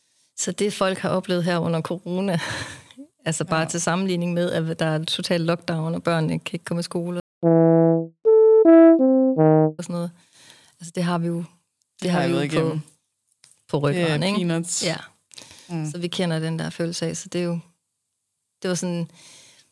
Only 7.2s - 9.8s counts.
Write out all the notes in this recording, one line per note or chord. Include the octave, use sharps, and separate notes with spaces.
E3
A4
E4
C4
D#3